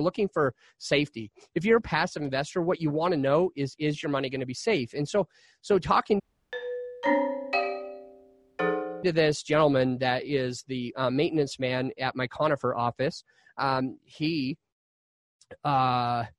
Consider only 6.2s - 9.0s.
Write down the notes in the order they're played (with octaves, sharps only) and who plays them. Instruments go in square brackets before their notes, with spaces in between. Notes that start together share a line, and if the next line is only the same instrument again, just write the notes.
[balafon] B4
B3 C4 D4 C5 C#5 A#5
G4 D5 F5 G5
F3 D#4 G#4 A4 C5 F#5